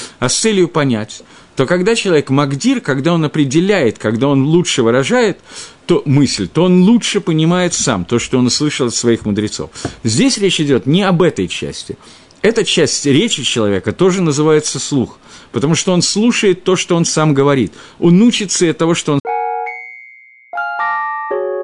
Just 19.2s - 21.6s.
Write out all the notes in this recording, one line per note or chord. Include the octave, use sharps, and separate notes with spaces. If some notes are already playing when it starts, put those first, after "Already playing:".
A#4 F#5 G#5
C7 C#7
F5 G#5 F6
A5 D6 A#6
F#4 G#4 C#5